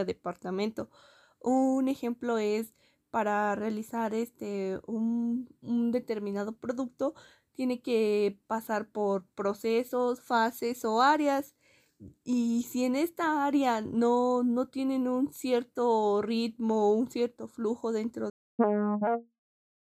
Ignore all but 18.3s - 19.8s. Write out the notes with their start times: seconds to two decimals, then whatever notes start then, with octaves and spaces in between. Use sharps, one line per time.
18.59 A#3
18.64 G#3
19.01 G#3
19.07 A#3